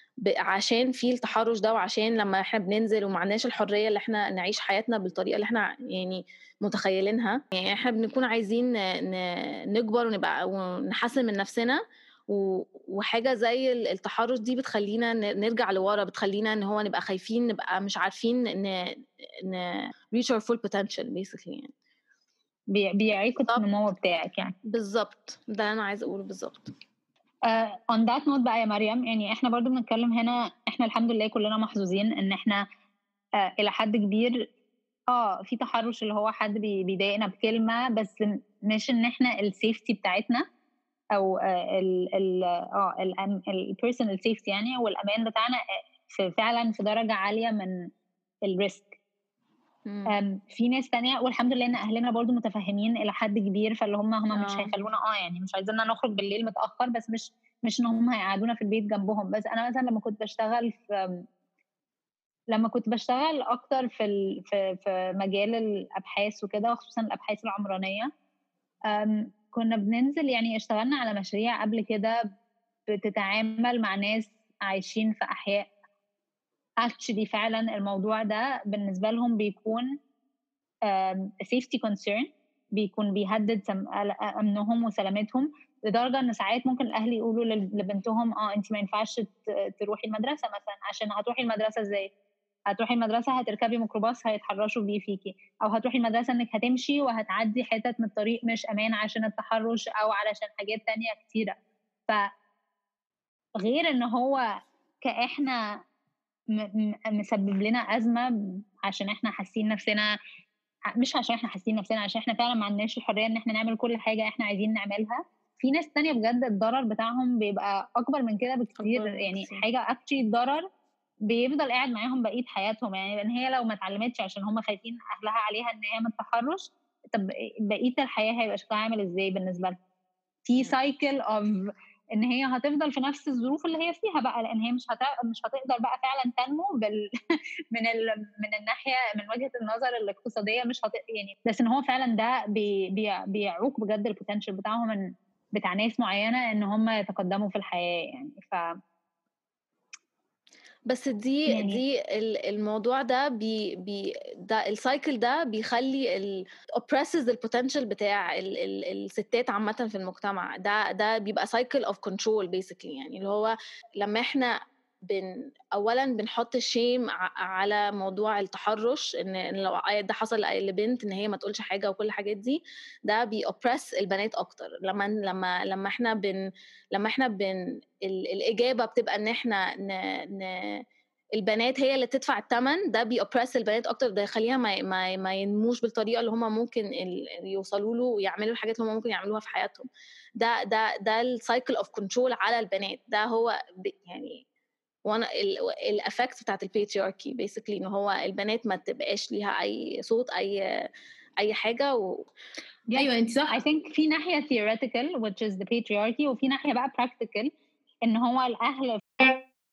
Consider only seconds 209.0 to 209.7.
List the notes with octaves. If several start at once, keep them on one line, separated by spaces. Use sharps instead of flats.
C4